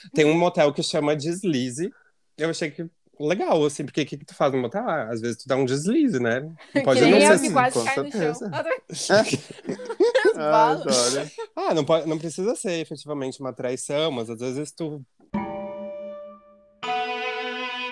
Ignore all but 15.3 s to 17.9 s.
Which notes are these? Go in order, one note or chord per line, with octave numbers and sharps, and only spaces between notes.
G#3 E4 F4 D5 G5
B3 A4 F#5 D#6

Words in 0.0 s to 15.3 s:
Tem um motel que chama Deslize. Eu achei que legal, assim, porque o que, que tu faz no motel? Ah, às vezes tu dá um deslize, né? Pode que não nem ser assim. quase com cai no chão. certeza. ah. Ah, não, pode, não precisa ser efetivamente uma traição, mas às vezes tu